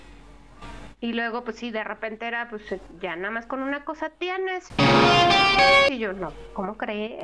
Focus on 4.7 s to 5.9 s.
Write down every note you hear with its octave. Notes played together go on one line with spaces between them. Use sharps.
A#2 C#3
F4
G4
C#5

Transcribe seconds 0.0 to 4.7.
Y luego, pues sí, de repente era, pues ya nada más con una cosa tienes.